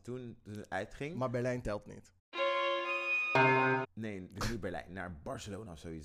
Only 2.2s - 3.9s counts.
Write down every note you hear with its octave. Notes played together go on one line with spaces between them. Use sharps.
F4 C#5
D#6
C3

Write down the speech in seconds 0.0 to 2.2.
toen, toen het uitging... Maar Berlijn telt niet.